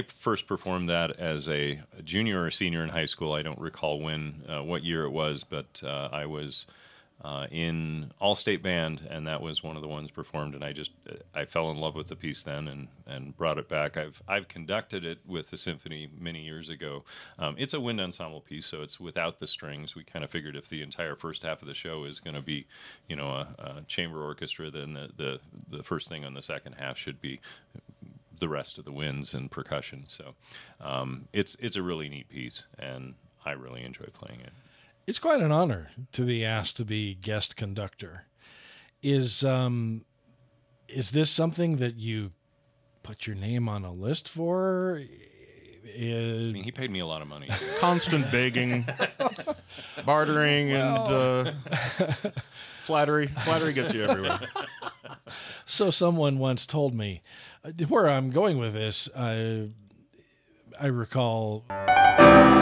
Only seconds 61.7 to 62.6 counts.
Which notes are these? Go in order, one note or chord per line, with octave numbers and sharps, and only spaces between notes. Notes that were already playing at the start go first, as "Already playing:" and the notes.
Already playing: G2
F#5
G5
F#5
C#2 C3 E3 D5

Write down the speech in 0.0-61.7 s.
first performed that as a, junior or senior in high school. I don't recall when, uh, what year it was, but uh, I was uh, in all state band, and that was one of the ones performed. And I just I fell in love with the piece then, and and brought it back. I've I've conducted it with the symphony many years ago. Um, it's a wind ensemble piece, so it's without the strings. We kind of figured if the entire first half of the show is going to be, you know, a, a chamber orchestra, then the, the the first thing on the second half should be the rest of the winds and percussion. So um, it's it's a really neat piece, and I really enjoy playing it. It's quite an honor to be asked to be guest conductor. Is um, is this something that you put your name on a list for? Is, I mean, he paid me a lot of money. Constant begging, bartering, well. and uh, flattery. Flattery gets you everywhere. So someone once told me uh, where I'm going with this. I I recall